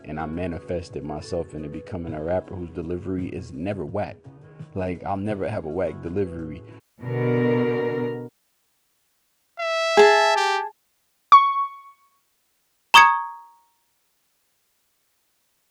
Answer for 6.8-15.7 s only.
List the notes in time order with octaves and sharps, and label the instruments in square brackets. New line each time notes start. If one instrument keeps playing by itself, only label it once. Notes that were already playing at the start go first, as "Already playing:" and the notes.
[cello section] B2 D3 A#4
[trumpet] E5
[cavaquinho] G#4 A5
[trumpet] G4
[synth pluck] C#6
[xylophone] A#5 C#6 D#6 G#6 C#7